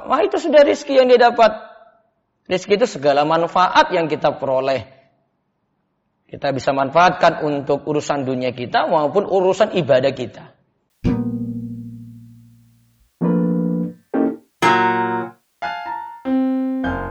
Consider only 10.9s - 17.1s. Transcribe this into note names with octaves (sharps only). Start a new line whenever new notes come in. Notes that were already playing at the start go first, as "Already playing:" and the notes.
A#1 A#2 G3 B3
F3 A3 A#3 D4 B4
A#3 C#4 D#4 E4 G4 A4
A#2 F#3
F5 G#5 A5 F#6
A5 A#5
C4
F#1 C5 F5 G#5 G6